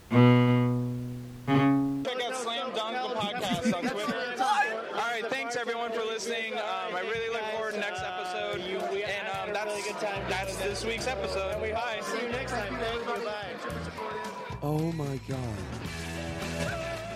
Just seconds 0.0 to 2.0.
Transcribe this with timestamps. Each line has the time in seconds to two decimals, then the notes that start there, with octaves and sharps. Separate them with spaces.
0.11 B2
1.48 C#3